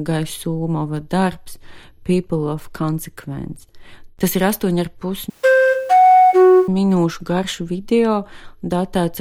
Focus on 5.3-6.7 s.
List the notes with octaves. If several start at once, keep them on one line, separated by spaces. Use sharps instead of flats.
C5
F#5
F#4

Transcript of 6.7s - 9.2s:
minūšu garš video, datēts